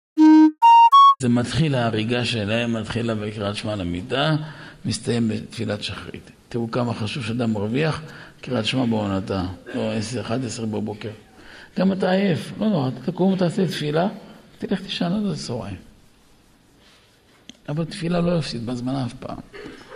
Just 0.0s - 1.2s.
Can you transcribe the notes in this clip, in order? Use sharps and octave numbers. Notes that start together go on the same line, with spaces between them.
D#4
A#5
C#6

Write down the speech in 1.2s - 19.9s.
זה מתחיל ההריגה שלהם, מתחילה בקריאת שמע למיטה, מסתיים בתפילת שחרית. תראו כמה חשוב שאדם מרוויח קריאת שמע בעונתה, או 10-11 בבוקר. גם אתה עייף, לא נורא, אתה תקום ותעשה תפילה, תלך תישן עד הצהריים. אבל תפילה לא יפסיד בזמן אף פעם.